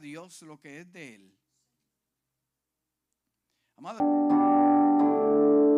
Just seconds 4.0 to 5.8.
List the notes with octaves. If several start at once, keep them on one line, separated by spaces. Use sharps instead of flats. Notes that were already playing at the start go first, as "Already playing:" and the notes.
Already playing: B2 G3 D4 F#4
B2 G3 D4 F#4
D3 A3 E4